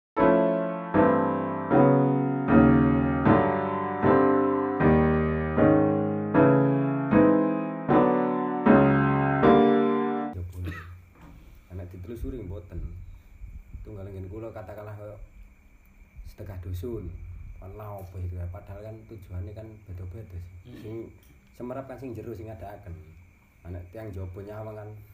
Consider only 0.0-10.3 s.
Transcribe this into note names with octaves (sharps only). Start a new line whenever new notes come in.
F3 A3 C#4 E4 A4
G2 E3 A3 C4
C#3 F#3 B3
D#2 C#3 F#3
G2 D3 F#3
G2 D3 G3 C4
D#2 D#3 G3
G#2 D#3 G#3 C#4
C#3 E3 A3
E3 G#3 C4 D#4
D3 F#3 B3 D4
C#2 C#3 F#3
D3 G3 A#3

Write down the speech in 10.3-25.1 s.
jaba. Nek ditelusuri mboten. Tunggal ngene kula katakanlah sedekah dusun. Kan lah apa itu padahal kan tujuannya kan beda-beda sih. Sing semerap kan sing jero sing adaaken. Anak tiang jaba nyawang kan